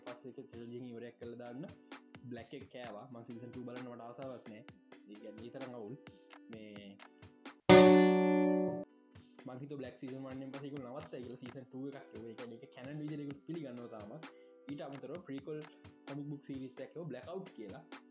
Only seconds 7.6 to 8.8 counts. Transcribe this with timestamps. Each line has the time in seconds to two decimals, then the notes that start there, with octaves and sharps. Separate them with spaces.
7.69 F#3 D4